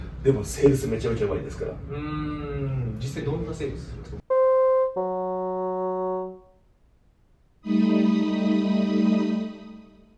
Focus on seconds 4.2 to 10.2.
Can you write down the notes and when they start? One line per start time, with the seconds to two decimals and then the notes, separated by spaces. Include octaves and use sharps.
4.30 C5
4.97 F#3
7.61 G3 A3 D#4 B5 D#6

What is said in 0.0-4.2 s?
でもセールスめちゃめちゃうまいですから。うん。実際どんなセールスするんですか？